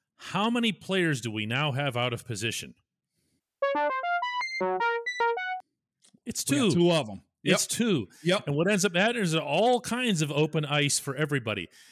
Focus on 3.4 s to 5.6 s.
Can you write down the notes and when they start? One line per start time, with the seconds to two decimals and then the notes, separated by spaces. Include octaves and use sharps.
3.62 C#5
3.75 D4
3.90 C5
4.03 F5
4.22 B5
4.41 C7
4.61 F#3
4.80 A#4
5.06 B6
5.20 A#4
5.37 F#5